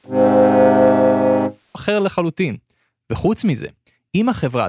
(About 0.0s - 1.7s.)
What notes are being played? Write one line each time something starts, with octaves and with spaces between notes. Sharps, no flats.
G#2 C3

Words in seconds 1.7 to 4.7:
אחר לחלוטין. וחוץ מזה, אם החברה